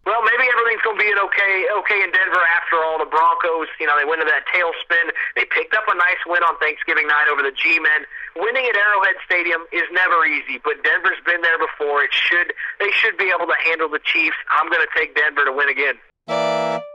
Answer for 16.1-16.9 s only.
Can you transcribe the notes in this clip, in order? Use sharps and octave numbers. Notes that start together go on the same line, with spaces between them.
E3 A#3 D5 E5